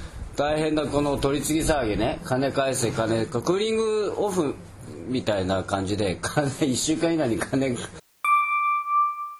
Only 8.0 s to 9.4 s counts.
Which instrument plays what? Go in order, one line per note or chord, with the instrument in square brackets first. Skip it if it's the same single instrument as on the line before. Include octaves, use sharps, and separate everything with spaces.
[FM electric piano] D6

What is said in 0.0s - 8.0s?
大変なこの取り次ぎ騒ぎね金返せ金クーリングオフ みたいな感じで金1週間以内に金